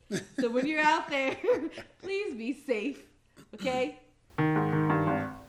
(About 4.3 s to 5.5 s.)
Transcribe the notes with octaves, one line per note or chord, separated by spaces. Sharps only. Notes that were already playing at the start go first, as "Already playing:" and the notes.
D#3
G#2
D#3
G2
G#1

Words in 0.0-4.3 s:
So when you're out there, please be safe. Okay,